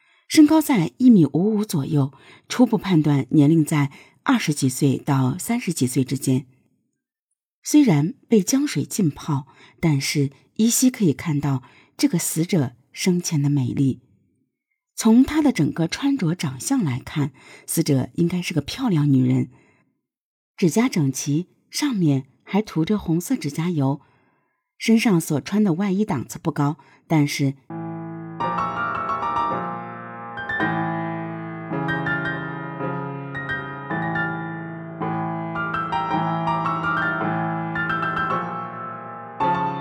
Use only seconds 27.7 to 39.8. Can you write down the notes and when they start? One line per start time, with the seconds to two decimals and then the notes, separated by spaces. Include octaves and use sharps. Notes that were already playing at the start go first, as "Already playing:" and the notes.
Already playing: A2 E3
28.40 A#2 F3 A#5 D6
28.58 C#6 E6
28.76 D6 F6
28.95 C#6 E6
29.09 C#6 E6
29.22 A#5 D6
29.36 A#5 D6
29.50 A#2 F3
30.37 G6
30.49 A6
30.60 A2 E3 G6 A#6
31.71 C#3 E3
31.88 G6 A#6
32.06 F6 A6
32.25 G6 A#6
32.80 C#3 F3
33.35 A#6
33.49 G6 A#6
33.90 A2 E3 A6
34.02 A#6
34.15 F6 A6
35.01 A2 E3
35.55 D6 F6
35.74 E6 G6
35.92 G5 A#5
36.10 A2 E3 G5 A#5
36.47 A#5 D6
36.65 C#6 E6
36.83 D6 F6
36.97 G6
37.02 F6 A6
37.21 A2 E3
37.75 F6 A6
37.89 E6 G6
38.02 E6 G6
38.16 E6 G6
38.30 A#2 F3 C#6 E6
39.40 C#3 F3 A5 C#6
39.54 A5 C#6